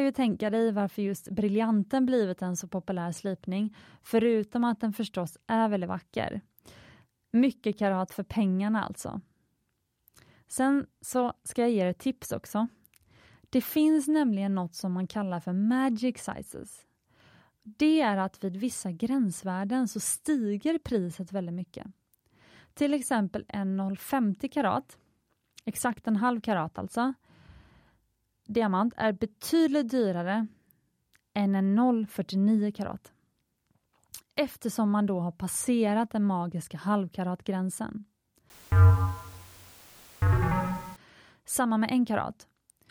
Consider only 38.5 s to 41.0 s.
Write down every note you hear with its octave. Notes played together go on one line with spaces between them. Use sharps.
F#2
G2
B2
E3
F#3